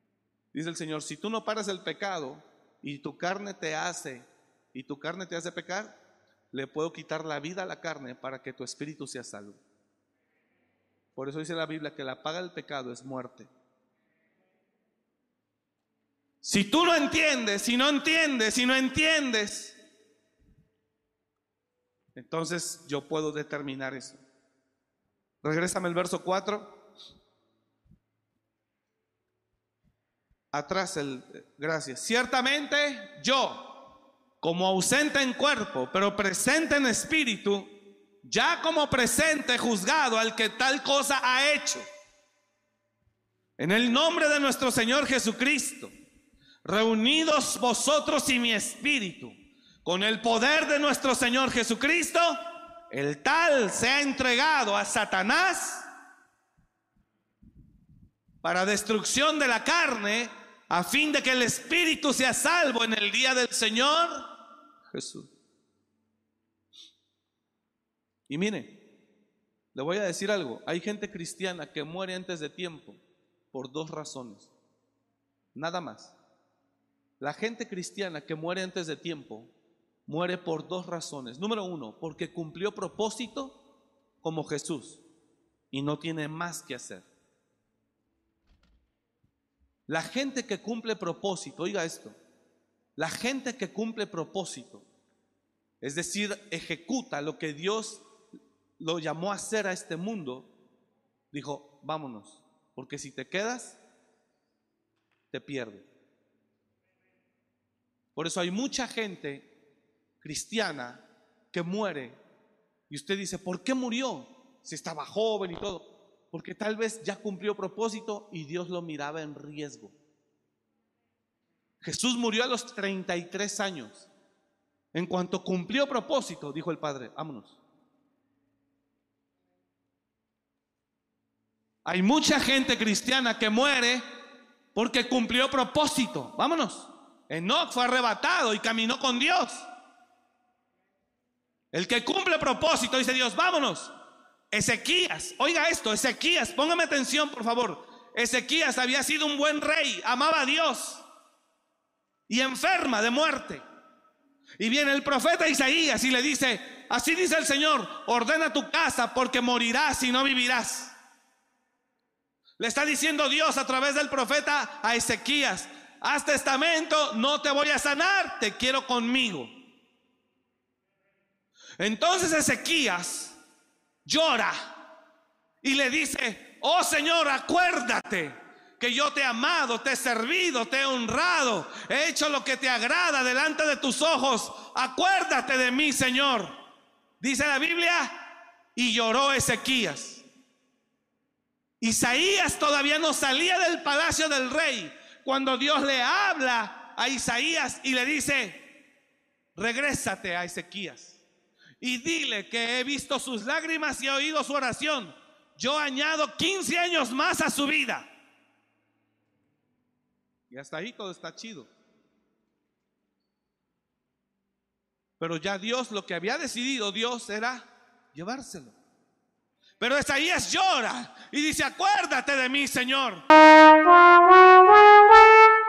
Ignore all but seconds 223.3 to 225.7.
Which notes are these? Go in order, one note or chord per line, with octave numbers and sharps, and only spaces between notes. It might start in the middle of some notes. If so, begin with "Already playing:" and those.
Already playing: D#4
F4
F#4
G#4
A4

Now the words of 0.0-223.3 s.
Dice el Señor, si tú no paras el pecado y tu carne te hace, y tu carne te hace pecar, le puedo quitar la vida a la carne para que tu espíritu sea salvo. Por eso dice la Biblia que la paga del pecado es muerte. Si tú no entiendes, si no entiendes, si no entiendes, entonces yo puedo determinar eso. Regrésame el verso 4. Atrás el gracias. Ciertamente yo como ausente en cuerpo, pero presente en espíritu, ya como presente juzgado al que tal cosa ha hecho. En el nombre de nuestro Señor Jesucristo, reunidos vosotros y mi espíritu, con el poder de nuestro Señor Jesucristo, el tal se ha entregado a Satanás para destrucción de la carne, a fin de que el espíritu sea salvo en el día del Señor Jesús. Y mire, le voy a decir algo, hay gente cristiana que muere antes de tiempo por dos razones, nada más. La gente cristiana que muere antes de tiempo muere por dos razones. Número uno, porque cumplió propósito como Jesús y no tiene más que hacer. La gente que cumple propósito, oiga esto, la gente que cumple propósito, es decir, ejecuta lo que Dios lo llamó a hacer a este mundo, dijo, vámonos, porque si te quedas, te pierdes. Por eso hay mucha gente cristiana que muere y usted dice, ¿por qué murió? Si estaba joven y todo. Porque tal vez ya cumplió propósito y Dios lo miraba en riesgo. Jesús murió a los 33 años. En cuanto cumplió propósito, dijo el Padre, vámonos. Hay mucha gente cristiana que muere porque cumplió propósito. Vámonos. Enoch fue arrebatado y caminó con Dios. El que cumple propósito, dice Dios, vámonos. Ezequías, oiga esto, Ezequías, póngame atención por favor. Ezequías había sido un buen rey, amaba a Dios y enferma de muerte. Y viene el profeta Isaías y le dice, así dice el Señor, ordena tu casa porque morirás y no vivirás. Le está diciendo Dios a través del profeta a Ezequías, haz testamento, no te voy a sanar, te quiero conmigo. Entonces Ezequías llora y le dice, oh Señor, acuérdate que yo te he amado, te he servido, te he honrado, he hecho lo que te agrada delante de tus ojos. Acuérdate de mí, Señor. Dice la Biblia, y lloró Ezequías. Isaías todavía no salía del palacio del rey cuando Dios le habla a Isaías y le dice, regrésate a Ezequías y dile que he visto sus lágrimas y he oído su oración. Yo añado 15 años más a su vida. Y hasta ahí todo está chido. Pero ya Dios, lo que había decidido Dios era llevárselo. Pero Isaías llora y dice, acuérdate de mí, Señor.